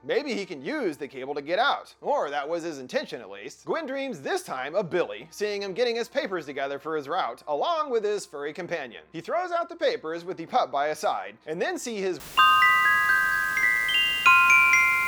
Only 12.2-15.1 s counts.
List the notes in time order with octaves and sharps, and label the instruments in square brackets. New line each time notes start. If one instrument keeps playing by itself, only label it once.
[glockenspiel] C6 D#6 G6 F7
B6
G#6
G6
G#6
C7
B6
G7
F7
C6 F6 D#7
D7
C7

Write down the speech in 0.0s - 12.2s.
Maybe he can use the cable to get out. Or that was his intention at least. Gwen dreams this time of Billy, seeing him getting his papers together for his route, along with his furry companion. He throws out the papers with the pup by his side, and then see his